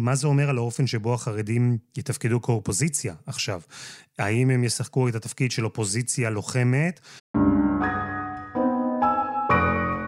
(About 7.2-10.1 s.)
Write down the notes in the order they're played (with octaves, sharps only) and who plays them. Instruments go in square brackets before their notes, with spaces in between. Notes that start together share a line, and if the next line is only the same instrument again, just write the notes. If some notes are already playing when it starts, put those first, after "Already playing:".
[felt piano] C#2 G2
F#5 D#6 G#6 A#6
B3 C4 D#4
G#5 E6
F1 C#6 D#6 F#6 A#6 D7